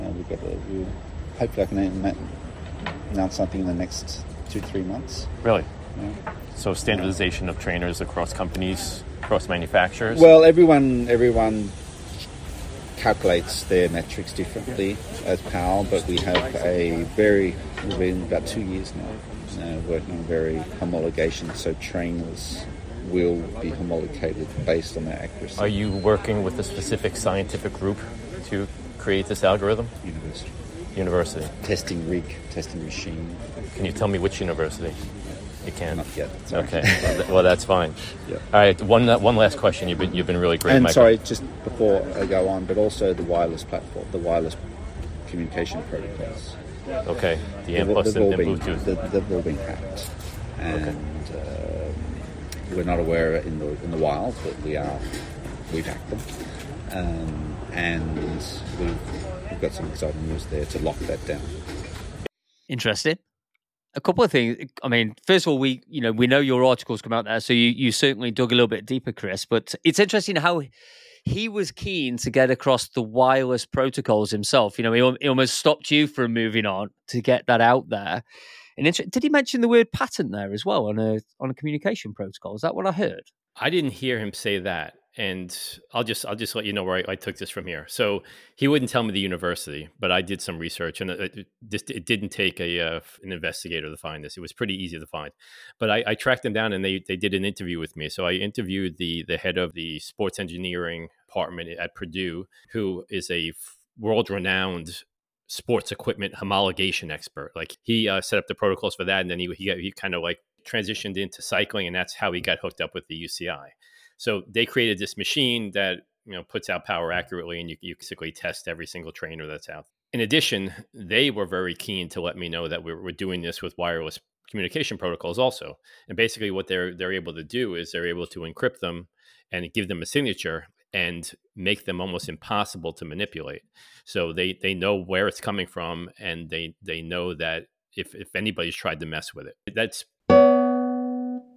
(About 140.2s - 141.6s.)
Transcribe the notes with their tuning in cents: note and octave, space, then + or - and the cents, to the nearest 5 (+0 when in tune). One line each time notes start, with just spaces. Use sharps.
B3 +15 C#5 +30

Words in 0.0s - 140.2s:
uh, we've got a, we hopefully I can announce something in the next two three months. Really? So standardization of trainers across companies, across manufacturers. Well, everyone everyone calculates their metrics differently as PAL, but we have a very, we've been about two years now uh, working on very homologation, so trainers will be homologated based on their accuracy. Are you working with a specific scientific group to create this algorithm? University. University. Testing rig, testing machine. Can you tell me which university? You can. Not yet. Sorry. Okay. well, that's fine. Yeah. All right. One one last question. You've been you've been really great. And Michael. sorry, just before I go on, but also the wireless platform, the wireless communication protocols. Okay. The M plus and, been, Bluetooth. They've all been hacked, and okay. uh, we're not aware in the in the wild, but we are. We've hacked them, um, and we've, we've got some exciting news there to lock that down. Interesting a couple of things. I mean, first of all, we you know we know your articles come out there, so you you certainly dug a little bit deeper, Chris. But it's interesting how he was keen to get across the wireless protocols himself. You know, he, he almost stopped you from moving on to get that out there. And did he mention the word patent there as well on a on a communication protocol? Is that what I heard? I didn't hear him say that and I'll just I'll just let you know where I, I, took this from here. So he wouldn't tell me the university, but I did some research, and it, it, this, it didn't take a uh, an investigator to find this. It was pretty easy to find, but I, I, tracked them down, and they they did an interview with me. So I interviewed the the head of the sports engineering department at Purdue, who is a world renowned sports equipment homologation expert. Like he uh, set up the protocols for that, and then he he, he kind of like transitioned into cycling, and that's how he got hooked up with the UCI. So they created this machine that you know puts out power accurately, and you, you basically test every single trainer that's out. In addition, they were very keen to let me know that we we're doing this with wireless communication protocols also. And basically, what they're they're able to do is they're able to encrypt them and give them a signature and make them almost impossible to manipulate. So they they know where it's coming from, and they they know that if if anybody's tried to mess with it, that's